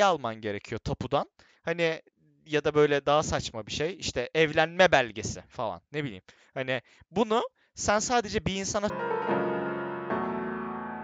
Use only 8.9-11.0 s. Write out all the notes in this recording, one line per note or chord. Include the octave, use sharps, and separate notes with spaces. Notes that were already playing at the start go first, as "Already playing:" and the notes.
Already playing: F#2 C#3 F3 G#3 B4 C5
A#4
A4
A#4
F#2 C#3 F3 G#3
E2 B2 F#3 A3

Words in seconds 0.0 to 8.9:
alman gerekiyor tapudan. Hani ya da böyle daha saçma bir şey. işte evlenme belgesi falan. Ne bileyim. Hani bunu sen sadece bir insana